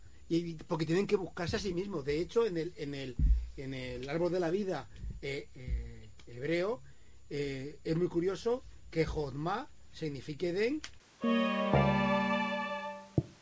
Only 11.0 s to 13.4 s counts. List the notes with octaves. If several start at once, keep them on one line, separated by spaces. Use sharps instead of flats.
G3 A#3 C#5 D#5
C#2 A#4 D5 F5 A5